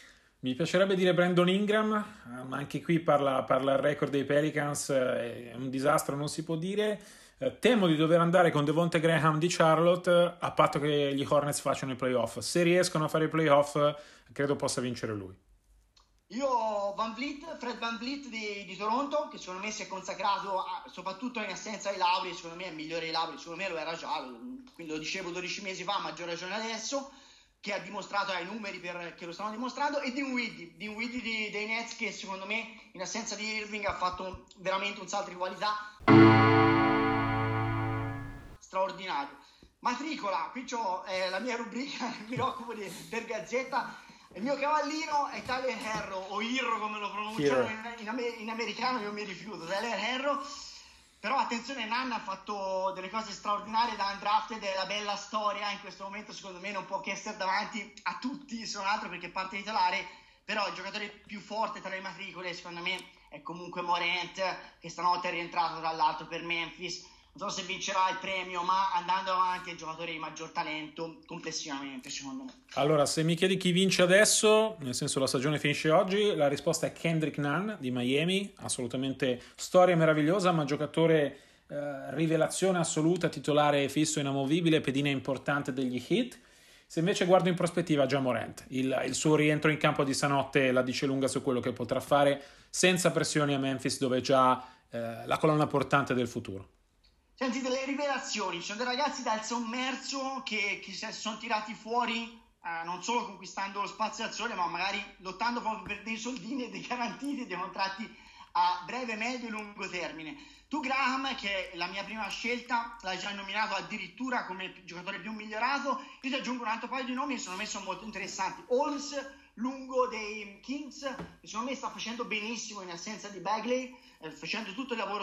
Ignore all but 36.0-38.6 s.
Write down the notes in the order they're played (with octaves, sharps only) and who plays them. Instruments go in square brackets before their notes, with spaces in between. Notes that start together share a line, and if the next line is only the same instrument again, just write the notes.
[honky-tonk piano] A2 C#3